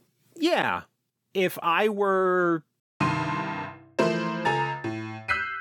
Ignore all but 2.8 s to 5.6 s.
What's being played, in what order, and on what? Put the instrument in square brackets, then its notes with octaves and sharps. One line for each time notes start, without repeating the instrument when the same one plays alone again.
[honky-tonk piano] C2 G2 D#3 C6 D#7
E3 F3 A3 E4 A#4 C5
C#2 A4 G#5 A#5 A6
A2
E6 F#6 G6 B6 C7 D#7